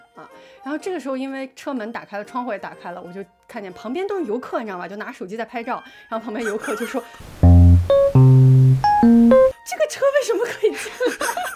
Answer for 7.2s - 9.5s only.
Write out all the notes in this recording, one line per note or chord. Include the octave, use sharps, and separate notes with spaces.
F2
C#5
C3
G#5
A#3
C5